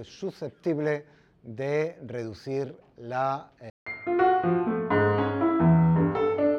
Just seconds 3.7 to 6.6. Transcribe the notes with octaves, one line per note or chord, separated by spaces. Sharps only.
C7
F4
F#4
F3
A3
G#2
C#4
E4
E2
G2
A4
D4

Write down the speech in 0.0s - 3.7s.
susceptible de reducir la